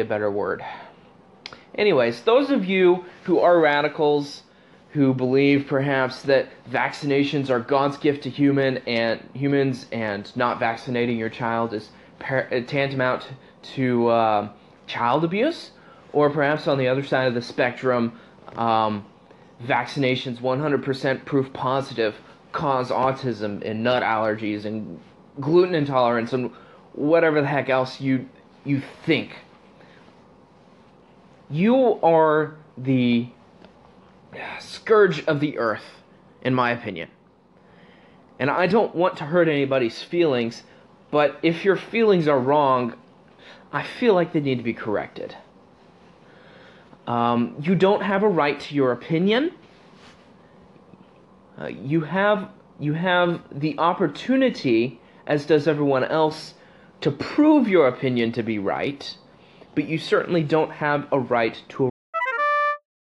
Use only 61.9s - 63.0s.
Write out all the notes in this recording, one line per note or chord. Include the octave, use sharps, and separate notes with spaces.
E5
B5
C5
A#4
D5